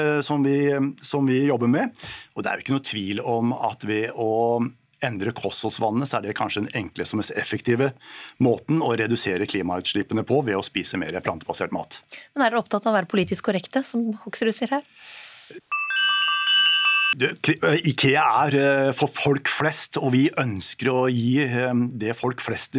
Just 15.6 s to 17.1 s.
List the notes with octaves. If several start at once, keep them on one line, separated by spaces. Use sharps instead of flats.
D6 E7
G6
F#7
D6
F7
D6
G6 F#7
G6 F7
D6 E7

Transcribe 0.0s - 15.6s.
som vi, som vi jobber med. Og det er jo ikke noe tvil om at ved å endre kostholdsvannet, så er det kanskje den enkleste og mest effektive måten å redusere klimautslippene på ved å spise mer plantebasert mat. Men Er dere opptatt av å være politisk korrekte, som Hoksrud sier her?